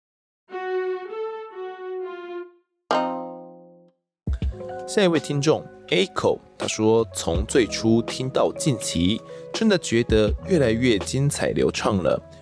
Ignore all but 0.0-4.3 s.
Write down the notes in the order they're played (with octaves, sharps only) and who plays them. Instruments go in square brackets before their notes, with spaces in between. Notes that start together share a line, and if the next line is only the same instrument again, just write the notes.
[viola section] F#4
A4
F#4
F4
[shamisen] F3 C4 D#4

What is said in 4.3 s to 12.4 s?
下一位听众。Echo，他说：“从最初听到近期，真的觉得越来越精彩流畅了。